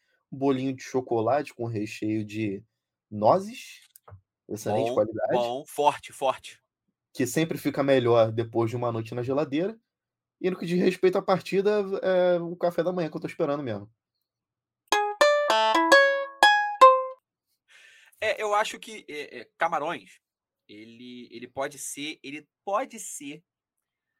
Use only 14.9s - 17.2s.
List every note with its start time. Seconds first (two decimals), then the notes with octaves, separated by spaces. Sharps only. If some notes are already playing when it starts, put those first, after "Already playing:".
14.92 G#4
15.21 D5
15.50 A3
15.75 E4
15.92 C#5
16.43 G#5
16.81 C5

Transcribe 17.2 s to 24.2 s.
É, eu acho que é, é, Camarões, ele, ele pode ser, ele pode ser,